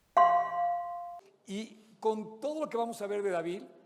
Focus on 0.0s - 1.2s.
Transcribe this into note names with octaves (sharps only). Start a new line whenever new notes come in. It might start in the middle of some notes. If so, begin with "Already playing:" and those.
F5 C6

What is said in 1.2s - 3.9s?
Y con todo lo que vamos a ver de David,